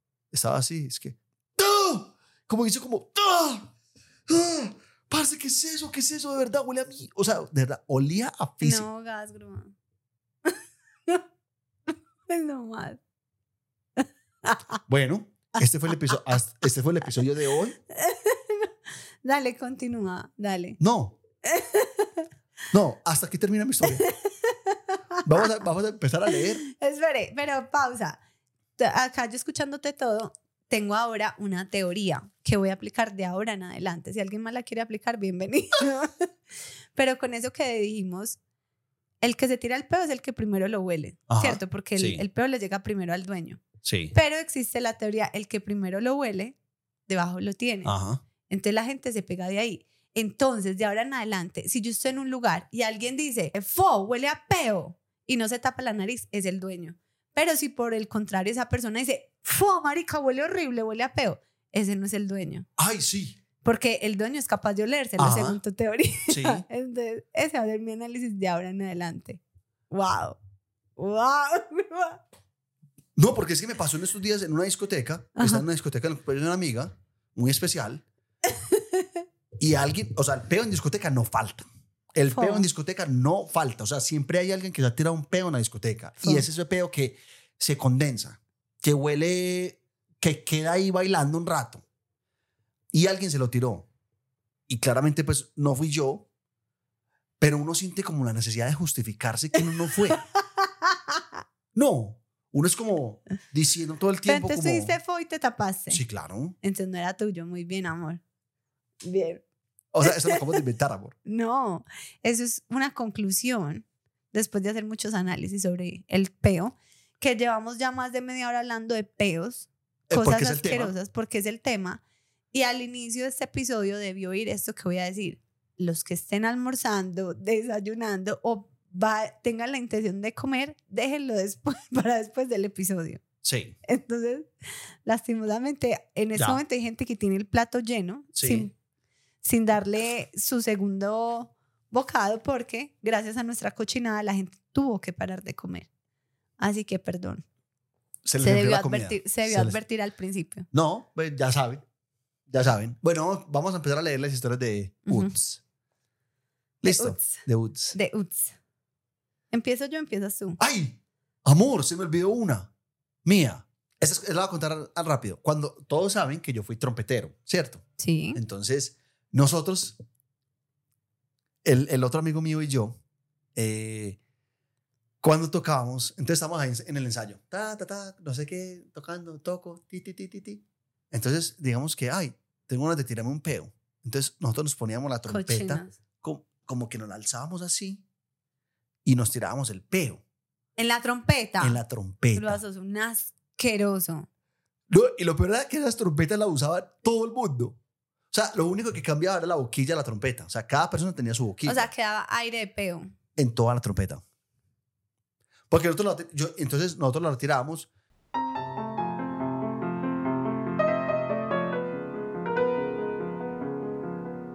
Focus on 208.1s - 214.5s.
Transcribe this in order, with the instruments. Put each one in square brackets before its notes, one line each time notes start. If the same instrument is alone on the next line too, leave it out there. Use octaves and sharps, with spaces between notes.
[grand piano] C4 A#5
C3 A5
A3 A5
F3 G#5
C4
C3
A3
F3
C4
C3
A3
F3
D#5
C4 E5
C3 D#5
A3 D5
F3 C#5
B3 B4
C#3
G#3
F3
A#4
B3 B4
C#3
G#3
F3
B3
C#3
G#3
F3
B3